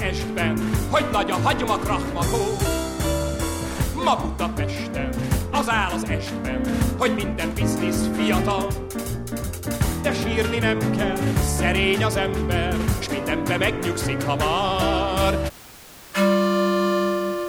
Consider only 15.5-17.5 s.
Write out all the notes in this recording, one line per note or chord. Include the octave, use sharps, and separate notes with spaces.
G3 F4 D5